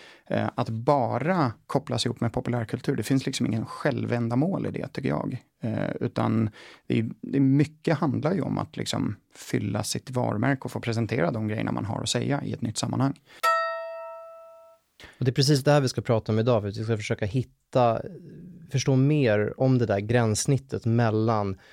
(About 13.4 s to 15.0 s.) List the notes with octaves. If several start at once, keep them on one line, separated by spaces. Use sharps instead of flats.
E5 A#5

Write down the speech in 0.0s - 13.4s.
Eh, att bara kopplas ihop med populärkultur, det finns liksom ingen självändamål i det tycker jag. Eh, utan det är, det är mycket handlar ju om att liksom fylla sitt varumärke och få presentera de grejerna man har att säga i ett nytt sammanhang.